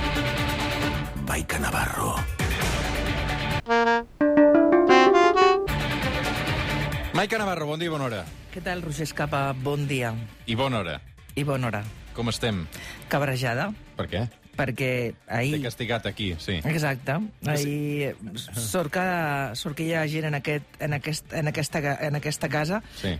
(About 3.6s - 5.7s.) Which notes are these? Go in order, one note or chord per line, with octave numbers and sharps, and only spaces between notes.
A#3
A#3
D4
D4
E4
F4
C4 F#4
G4
F4
G#4
F#4
G4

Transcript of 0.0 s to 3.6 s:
Maica Navarro.